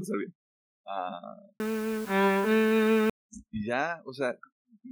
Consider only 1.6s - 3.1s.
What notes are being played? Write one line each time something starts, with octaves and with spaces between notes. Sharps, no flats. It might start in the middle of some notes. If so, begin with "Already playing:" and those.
Already playing: A3
G3
A3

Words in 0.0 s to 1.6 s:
pasar bien. Ah,